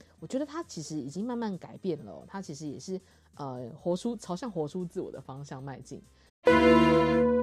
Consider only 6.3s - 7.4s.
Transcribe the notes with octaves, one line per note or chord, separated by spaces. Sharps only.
D#2 E4 F4 B4